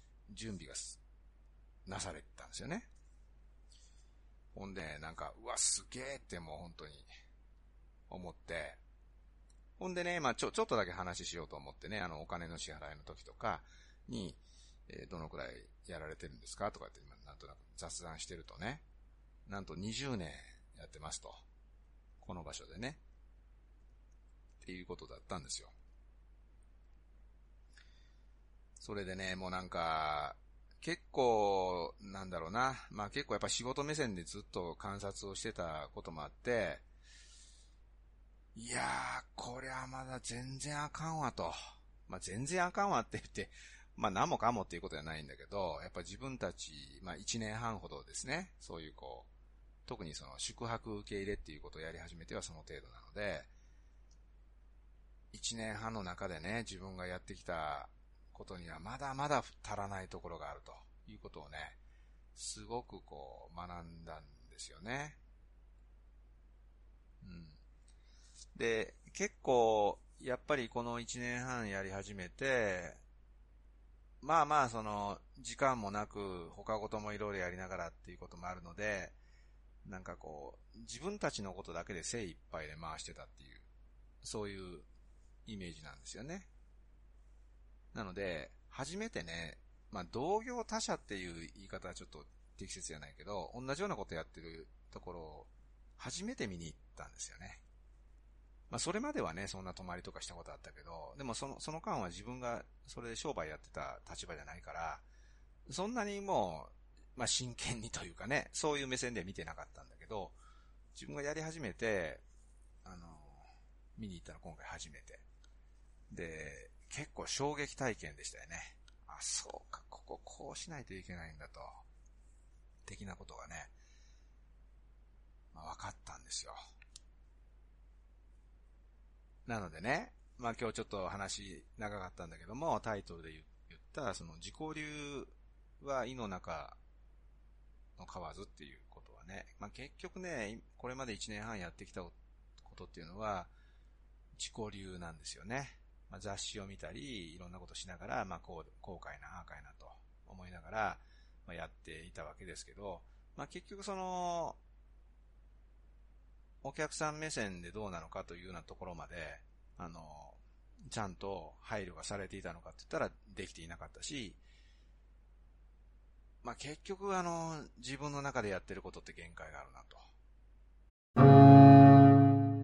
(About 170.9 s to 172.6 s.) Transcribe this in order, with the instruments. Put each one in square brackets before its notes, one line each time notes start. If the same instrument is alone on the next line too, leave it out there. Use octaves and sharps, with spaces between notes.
[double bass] A2 C#3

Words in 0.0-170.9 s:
準備がなされてたんですよね。ほんで、なんか、うわ、すげえってもう本当に思って、ほんでね、まあちょ、ちょっとだけ話しようと思ってね、あの、お金の支払いの時とかに、えー、どのくらいやられてるんですかとかって、なんとなく雑談してるとね、なんと20年 やってますと。この場所でね。っていうことだったんですよ。それでね、もうなんか、結構、なんだろうな。まあ結構やっぱ仕事目線でずっと観察をしてたこともあって、いやー、こりゃまだ全然あかんわと。まあ全然あかんわって言って、まあ何もかもっていうことじゃないんだけど、やっぱ自分たち、まあ1年半ほどですね、そういうこう、特にその宿泊受け入れっていうことをやり始めてはその程度なので、1年半の中でね、自分がやってきた ことにはまだまだ足らないところがあるということをね、すごくこう学んだんですよね。うん。で、結構、やっぱりこの1年半やり始めて、まあまあその、時間もなく他事もいろいろやりながらっていうこともあるので、なんかこう、自分たちのことだけで精一杯で回してたっていう、そういうイメージなんですよね。なので、初めてね、まあ、同業他社っていう言い方はちょっと適切じゃないけど、同じようなことやってるところを初めて見に行ったんですよね。まあ、それまではね、そんな泊まりとかしたことあったけど、でもその、その間は自分がそれで商売やってた立場じゃないから、そんなにもう、まあ、真剣にというかね、そういう目線で見てなかったんだけど、自分がやり始めて、あの、見に行ったの今回初めて。で、結構衝撃体験でしたよね。あ、そうか、こここうしないといけないんだと。的なことがね、まあ、分かったんですよ。なのでね、まあ今日ちょっと話長かったんだけども、タイトルで言ったその自己流は胃の中 の河津っていうことはね、まあ結局ね、これまで1年半やってきたこ とっていうのは、自己流なんですよね。まあ、雑誌を見たり、いろんなことしながら、まあ、こう、後悔な、ああかいなと思いながら、まあ、やっていたわけですけど、まあ、結局その、お客さん目線でどうなのかというようなところまで、あの、ちゃんと配慮がされていたのかって言ったらできていなかったし、まあ、結局あの、自分の中でやってることって限界があるなと。